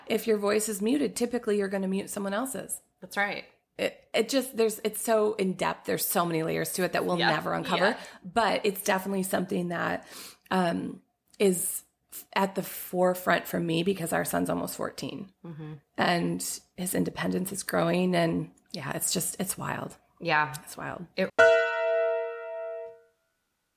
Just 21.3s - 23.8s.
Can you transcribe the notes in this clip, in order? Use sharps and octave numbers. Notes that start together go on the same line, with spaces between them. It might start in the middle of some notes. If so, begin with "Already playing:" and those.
A#4 E5 F6 F#6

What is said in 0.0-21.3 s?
If your voice is muted, typically you're going to mute someone else's. that's right it, it just there's it's so in depth there's so many layers to it that we'll Yeah. never uncover Yeah. but it's definitely something that um is at the forefront for me because our son's almost 14 Mm-hmm. and his independence is growing and yeah it's just it's wild yeah it's wild It